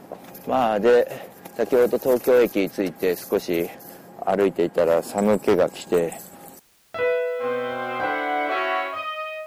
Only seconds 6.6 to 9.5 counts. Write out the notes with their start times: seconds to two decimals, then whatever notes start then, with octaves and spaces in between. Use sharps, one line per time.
6.94 B4 E5
7.40 B2 C4 C5
8.00 D3 E4 C5 F#5 G5
8.48 C#4 E4 F#4
8.93 D#5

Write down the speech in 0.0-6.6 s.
まあで、先ほど東京駅に着いて少し歩いていたら寒気が来て、